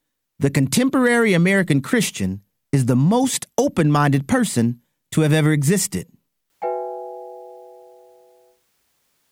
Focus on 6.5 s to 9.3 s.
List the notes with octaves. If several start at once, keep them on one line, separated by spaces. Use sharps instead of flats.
F#4 B4 E5 G5 G#5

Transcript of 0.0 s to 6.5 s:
The contemporary American Christian is the most open minded person to have ever existed.